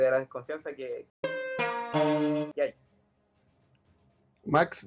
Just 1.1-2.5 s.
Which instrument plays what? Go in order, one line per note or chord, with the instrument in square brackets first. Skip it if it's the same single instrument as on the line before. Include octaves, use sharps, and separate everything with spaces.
[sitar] C5
A#3
D3